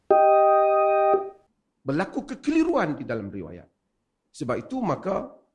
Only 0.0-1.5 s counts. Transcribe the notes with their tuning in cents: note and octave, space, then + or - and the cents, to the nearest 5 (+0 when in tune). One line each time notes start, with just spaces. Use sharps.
G4 +0 D#5 +0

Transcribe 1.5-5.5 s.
Berlaku kekeliruan di dalam riwayat. Sebab itu maka.